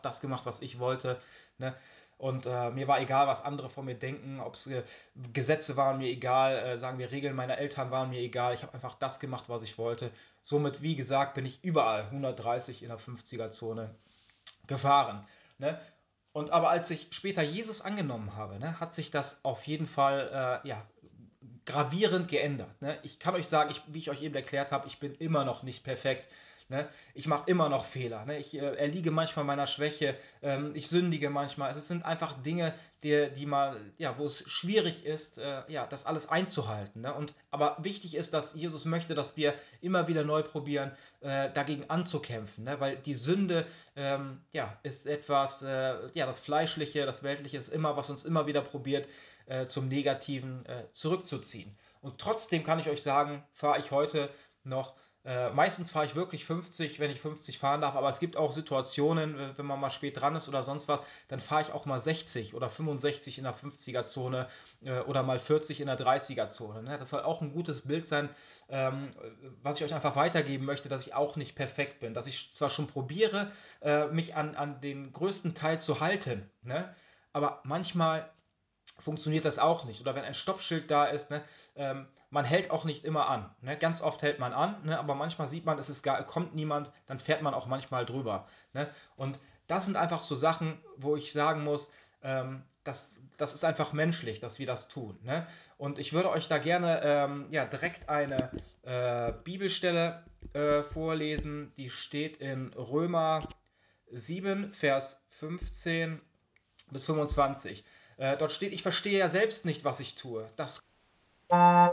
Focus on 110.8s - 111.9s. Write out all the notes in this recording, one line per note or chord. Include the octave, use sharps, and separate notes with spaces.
F3 A5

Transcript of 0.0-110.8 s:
das gemacht, was ich wollte. Ne? Und äh, mir war egal, was andere von mir denken, ob es äh, Gesetze waren mir egal, äh, sagen wir Regeln meiner Eltern waren mir egal. Ich habe einfach das gemacht, was ich wollte. Somit, wie gesagt, bin ich überall 130 in der 50er-Zone gefahren. Ne? Und aber als ich später Jesus angenommen habe, ne, hat sich das auf jeden Fall äh, ja, gravierend geändert. Ne? Ich kann euch sagen, ich, wie ich euch eben erklärt habe, ich bin immer noch nicht perfekt. Ne? Ich mache immer noch Fehler. Ne? Ich äh, erliege manchmal meiner Schwäche. Ähm, ich sündige manchmal. Es sind einfach Dinge, die, die mal, ja, wo es schwierig ist, äh, ja, das alles einzuhalten. Ne? Und, aber wichtig ist, dass Jesus möchte, dass wir immer wieder neu probieren, äh, dagegen anzukämpfen. Ne? Weil die Sünde ähm, ja, ist etwas, äh, ja, das Fleischliche, das Weltliche ist immer, was uns immer wieder probiert, äh, zum Negativen äh, zurückzuziehen. Und trotzdem kann ich euch sagen, fahre ich heute noch äh, meistens fahre ich wirklich 50, wenn ich 50 fahren darf, aber es gibt auch Situationen, wenn man mal spät dran ist oder sonst was, dann fahre ich auch mal 60 oder 65 in der 50er-Zone äh, oder mal 40 in der 30er-Zone. Ne? Das soll auch ein gutes Bild sein, ähm, was ich euch einfach weitergeben möchte, dass ich auch nicht perfekt bin, dass ich zwar schon probiere, äh, mich an, an den größten Teil zu halten, ne? aber manchmal funktioniert das auch nicht. Oder wenn ein Stoppschild da ist, ne, ähm, man hält auch nicht immer an. Ne? Ganz oft hält man an, ne, aber manchmal sieht man, es ist gar, kommt niemand, dann fährt man auch manchmal drüber. Ne? Und das sind einfach so Sachen, wo ich sagen muss, ähm, das, das ist einfach menschlich, dass wir das tun. Ne? Und ich würde euch da gerne ähm, ja, direkt eine äh, Bibelstelle äh, vorlesen, die steht in Römer 7, Vers 15 bis 25. Äh, dort steht, ich verstehe ja selbst nicht, was ich tue. Das